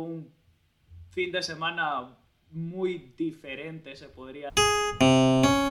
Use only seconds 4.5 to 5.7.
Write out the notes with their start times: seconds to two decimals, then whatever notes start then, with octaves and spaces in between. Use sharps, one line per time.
4.57 G#4
5.01 C3
5.44 C#4